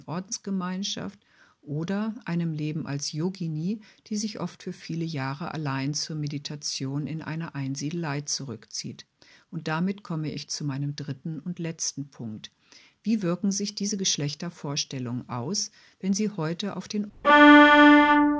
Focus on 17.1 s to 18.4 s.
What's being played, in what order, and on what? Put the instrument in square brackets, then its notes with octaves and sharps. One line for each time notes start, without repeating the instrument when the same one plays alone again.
[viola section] D4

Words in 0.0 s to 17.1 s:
Ordensgemeinschaft oder einem Leben als Yogini, die sich oft für viele Jahre allein zur Meditation in einer Einsiedelei zurückzieht. Und damit komme ich zu meinem dritten und letzten Punkt. Wie wirken sich diese Geschlechtervorstellungen aus, wenn sie heute auf den